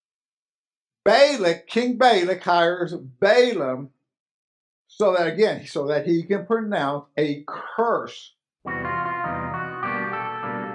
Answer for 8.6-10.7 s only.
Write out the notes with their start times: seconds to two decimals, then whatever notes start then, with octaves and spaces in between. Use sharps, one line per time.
8.65 E2 C3 E3 G3 F#4
8.85 F4
9.05 F4
9.24 E2 C3 E3 G3 D#4
9.54 F#4
9.83 B2 G3 A#3 D4 G4
10.13 A4
10.43 B2 G3 A#3 D4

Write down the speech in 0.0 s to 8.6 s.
Balak, King Balak hires Balaam so that again, so that he can pronounce a curse